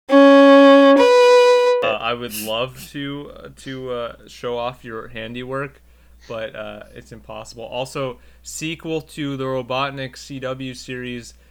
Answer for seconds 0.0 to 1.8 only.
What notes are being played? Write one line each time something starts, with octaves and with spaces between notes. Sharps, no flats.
C#4
B4